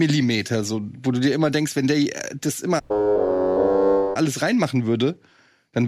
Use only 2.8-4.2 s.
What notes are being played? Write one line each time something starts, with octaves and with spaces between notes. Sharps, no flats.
G#2
F#2
G2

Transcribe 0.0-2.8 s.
Millimeter, so, wo du dir immer denkst, wenn der das immer